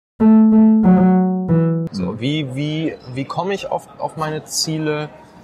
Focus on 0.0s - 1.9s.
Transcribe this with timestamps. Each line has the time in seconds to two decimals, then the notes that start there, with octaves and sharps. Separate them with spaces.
0.20 A3
0.52 A3
0.84 F#3
1.49 E3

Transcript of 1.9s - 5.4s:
So, wie, wie, wie komme ich auf, auf meine Ziele?